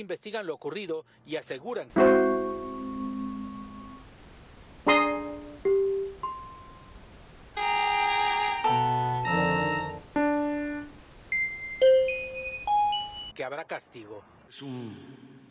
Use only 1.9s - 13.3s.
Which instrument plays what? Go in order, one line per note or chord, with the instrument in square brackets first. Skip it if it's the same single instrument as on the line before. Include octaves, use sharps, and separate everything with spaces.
[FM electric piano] G#3 C4 C#6 [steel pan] E4 F#4 C5
[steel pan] D4 G#4 A#5 C6 D#6
[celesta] G4
C6
[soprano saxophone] G#4 [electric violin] G5 A#5
[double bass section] B2 [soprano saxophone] B3 [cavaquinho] A4
[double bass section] F2 D3 D#3 [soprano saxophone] A#5 [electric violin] E6
[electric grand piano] D4
[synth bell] C7
C5
D#7
G#5
F#7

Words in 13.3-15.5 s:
que habrá castigo. Es un